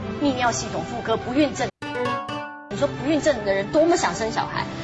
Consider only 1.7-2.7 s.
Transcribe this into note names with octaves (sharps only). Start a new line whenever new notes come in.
D4
B3
C#4
D4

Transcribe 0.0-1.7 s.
泌尿系统、妇科、不孕症。